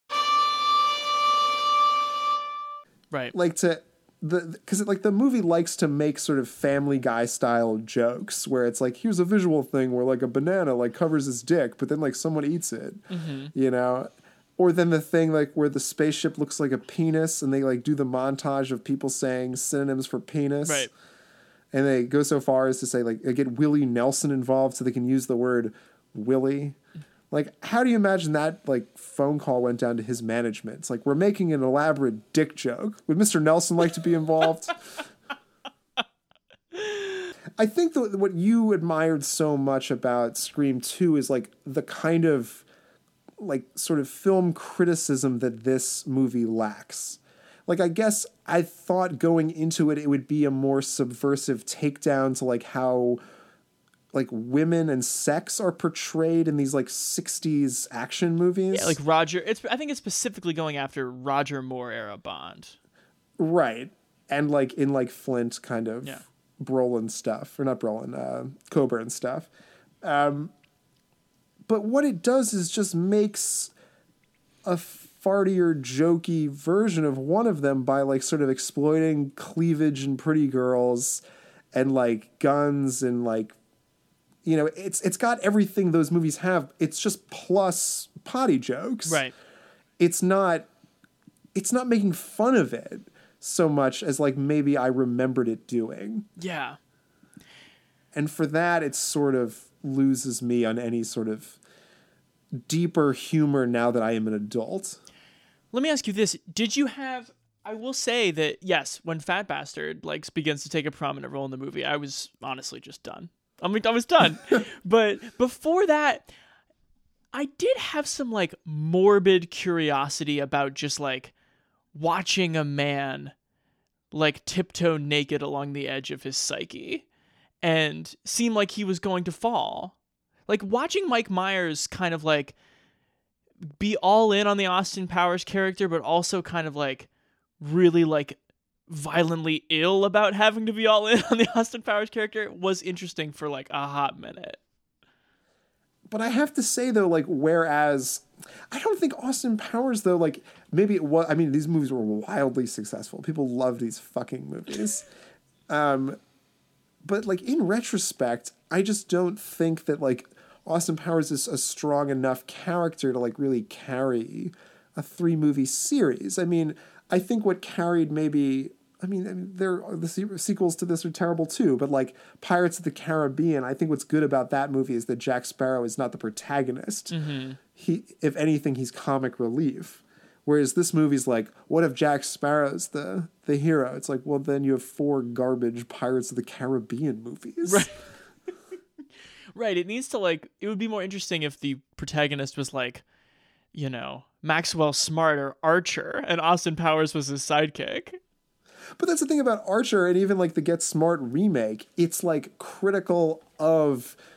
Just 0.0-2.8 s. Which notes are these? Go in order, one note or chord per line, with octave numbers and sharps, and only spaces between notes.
D5 D6